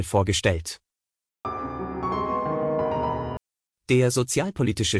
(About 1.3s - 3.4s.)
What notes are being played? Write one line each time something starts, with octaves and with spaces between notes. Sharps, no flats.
D2 D6
C3
F#3
C3
C#6
G#3 C6
B3
D#3
D#3
D2 B5
E1 A#5
B5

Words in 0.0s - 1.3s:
vorgestellt.